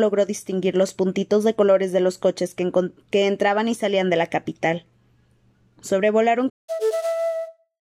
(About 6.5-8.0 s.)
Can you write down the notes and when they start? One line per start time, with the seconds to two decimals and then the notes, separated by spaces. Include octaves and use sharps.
6.69 E5
6.81 A4
6.92 E5
7.03 E5